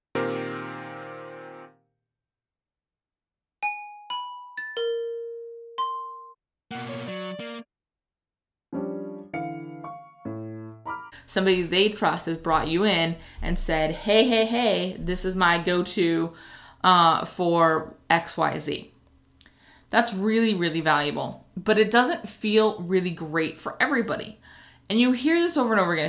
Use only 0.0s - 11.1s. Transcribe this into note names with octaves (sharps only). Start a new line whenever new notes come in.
A#2 D#3 C4 G4 A#4 C5
G#5
B5
A6
A#4
C6
B2 A#3 F#5
C#5
F#3 D5
A#3
F3 G3 C#4 D4 G4
D3 E3 F5 C#7
F5 C#6
A2
A#5 B5 D6 F6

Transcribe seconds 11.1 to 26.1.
Somebody they trust has brought you in and said, hey, hey, hey, this is my go to uh, for XYZ. That's really, really valuable. But it doesn't feel really great for everybody. And you hear this over and over again.